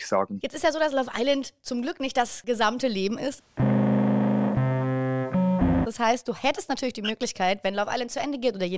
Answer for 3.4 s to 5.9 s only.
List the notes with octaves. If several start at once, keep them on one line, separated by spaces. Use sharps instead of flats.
C3 G#3
C3
F#3
G#1 E2 F3 C4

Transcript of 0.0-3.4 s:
ich sagen. Jetzt ist ja so, dass Love Island zum Glück nicht das gesamte Leben ist.